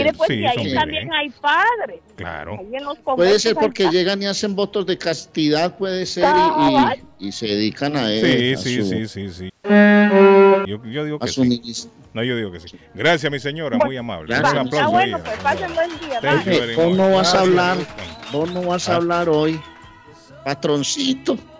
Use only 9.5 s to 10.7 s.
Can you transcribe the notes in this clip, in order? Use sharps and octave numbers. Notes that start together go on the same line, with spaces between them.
G#3
G3